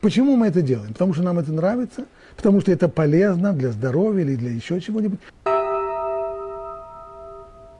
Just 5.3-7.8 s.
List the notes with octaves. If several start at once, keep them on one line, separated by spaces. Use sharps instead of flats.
G4 E5 A#5 D#6 E6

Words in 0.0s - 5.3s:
Почему мы это делаем? Потому что нам это нравится– потому что это полезно для здоровья или для еще чего-нибудь,